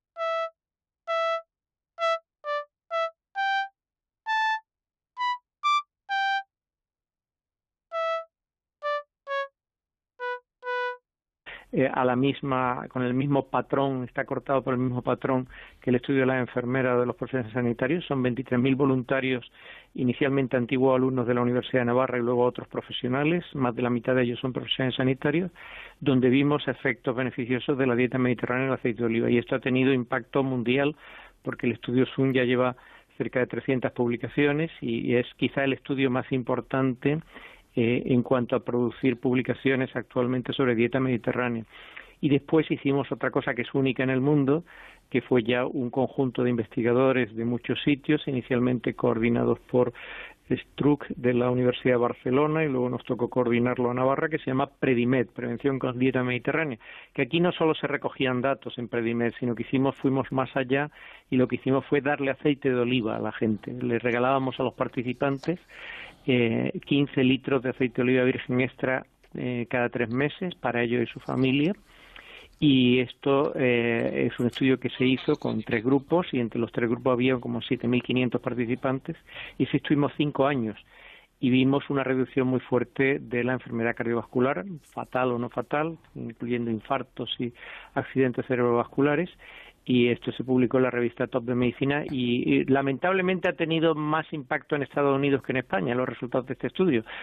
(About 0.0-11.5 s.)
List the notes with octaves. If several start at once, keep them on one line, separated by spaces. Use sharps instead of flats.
E5
E5
E5
D5
E5
G5
A5
B5
D6
G5
E5
D5
C#5
B4
B4